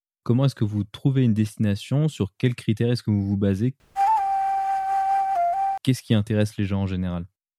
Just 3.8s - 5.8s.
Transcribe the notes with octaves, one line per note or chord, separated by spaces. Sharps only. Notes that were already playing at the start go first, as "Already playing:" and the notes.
G5
A5
G5
F5
G5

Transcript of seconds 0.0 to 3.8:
Comment est-ce que vous trouvez une destination? Sur quels critères est-ce que vous vous basez?